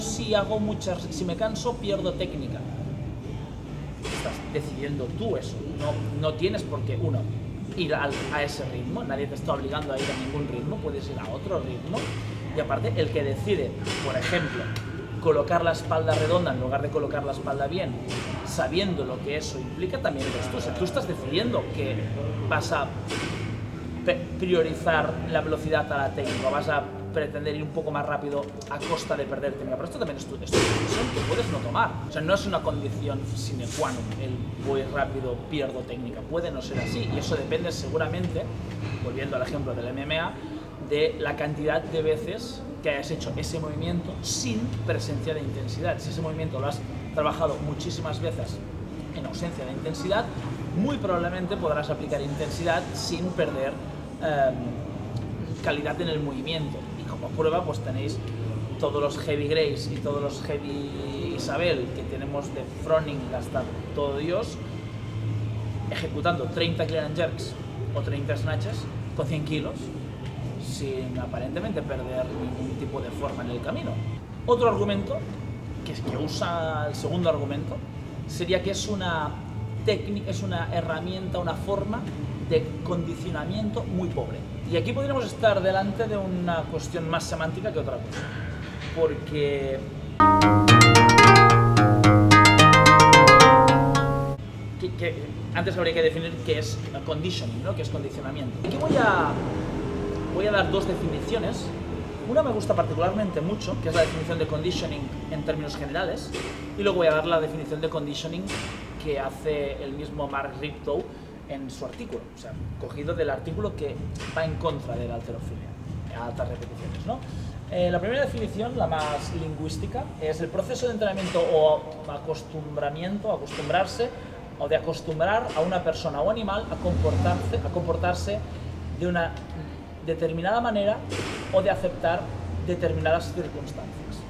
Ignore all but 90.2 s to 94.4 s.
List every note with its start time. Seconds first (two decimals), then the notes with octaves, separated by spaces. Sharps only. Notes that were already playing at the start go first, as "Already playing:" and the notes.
Already playing: G2 D#4
90.41 G#2
90.68 A#2 D#5
90.81 F5
90.95 A#2 A#4
91.09 A#4
91.18 G#4
91.23 A#2 G4
91.36 G#4
91.50 A#2
91.77 G#2
92.04 G#2
92.31 D#4 G#4
92.45 F5
92.58 D#3 D#5
92.73 C5
92.86 D#4 C5
93.00 A#4
93.13 C#3 C5
93.27 G#4
93.40 C4 A#4
93.68 C#3
93.95 C#4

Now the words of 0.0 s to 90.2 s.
sí hago muchas, si me canso pierdo técnica. Estás decidiendo tú eso, no, no tienes por qué, uno, ir a, a ese ritmo, nadie te está obligando a ir a ningún ritmo, puedes ir a otro ritmo. Y aparte, el que decide, por ejemplo, colocar la espalda redonda en lugar de colocar la espalda bien, sabiendo lo que eso implica, también eres tú. O sea, tú estás decidiendo que vas a priorizar la velocidad a la técnica, vas a pretender ir un poco más rápido a costa de perder técnica. Pero esto también es tu, es decisión que puedes no tomar. O sea, no es una condición sine qua non el voy rápido, pierdo técnica. Puede no ser así y eso depende seguramente, volviendo al ejemplo del MMA, de la cantidad de veces que hayas hecho ese movimiento sin presencia de intensidad. Si ese movimiento lo has trabajado muchísimas veces en ausencia de intensidad, muy probablemente podrás aplicar intensidad sin perder eh, calidad en el movimiento como prueba pues tenéis todos los Heavy Grace y todos los Heavy Isabel que tenemos de Froning hasta todo Dios ejecutando 30 clean jerks o 30 snatches con 100 kilos sin aparentemente perder ningún tipo de forma en el camino. Otro argumento, que, que usa el segundo argumento, sería que es una técnica, es una herramienta, una forma de condicionamiento muy pobre. Y aquí podríamos estar delante de una cuestión más semántica que otra cosa. Porque